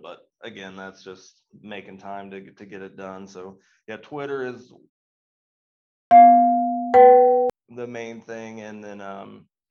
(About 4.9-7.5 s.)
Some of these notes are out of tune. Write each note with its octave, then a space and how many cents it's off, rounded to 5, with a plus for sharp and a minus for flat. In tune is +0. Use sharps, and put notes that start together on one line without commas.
B3 +10 F5 +5
B4 +0 G5 -40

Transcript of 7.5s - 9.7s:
the main thing, and then um,